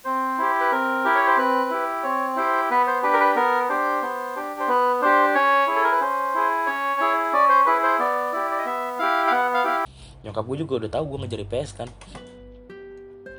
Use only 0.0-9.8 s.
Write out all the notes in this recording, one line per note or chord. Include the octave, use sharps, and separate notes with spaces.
C4 C5
E4 G4
B4
C4 A#4
E4 G4
C#5
C5
C4 B4
E4 G4
C4 C#5
E4 G4 C5
B3 B4
C5
D4 G4 B4
A#4
B4
B3 A#4
D4 G4 C5
B3
D4 G4
C5
B3 B4
D4 G4 C5
C#4 C#5
E4 G#4
A4
A#4
B4
C#4 C5
E4 G#4
C#4 C#5
E4 G#4
C#4 D5
C5
E4 G#4 B4
C5
B3 D5
E4 G4
D5
D#5
B3 E5
E4 G4 F5
F5
B3 F#5
F5
E4 G4 F5